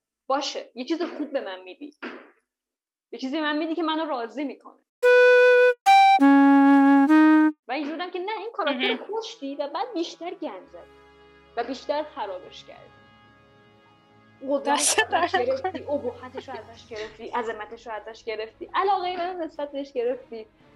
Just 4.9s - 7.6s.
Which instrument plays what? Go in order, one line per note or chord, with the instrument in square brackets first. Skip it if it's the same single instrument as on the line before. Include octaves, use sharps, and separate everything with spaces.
[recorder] B4
G5
C#4
D#4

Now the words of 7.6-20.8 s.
و اینجورم که نه این کاراکتر رو کشتی و بعد بیشتر گند و بیشتر خرابش کرد قدرت گرفتی ابهتش رو ازش گرفتی عظمتش رو ازش گرفتی. علاقه من نسبت بهش گرفتی